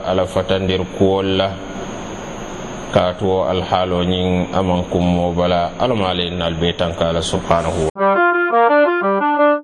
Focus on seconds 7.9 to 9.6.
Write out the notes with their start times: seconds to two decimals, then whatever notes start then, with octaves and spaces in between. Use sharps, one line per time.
7.98 G3
8.16 F4
8.33 F4
8.51 A#3
8.68 D4
8.86 F4
9.03 G3
9.20 D4
9.37 D4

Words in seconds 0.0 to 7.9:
ala fatandir kuwol la kaatuwo alhaalo ñiŋ a maŋ kummo bala alla ma ala innaalu be tanka ala subhanahu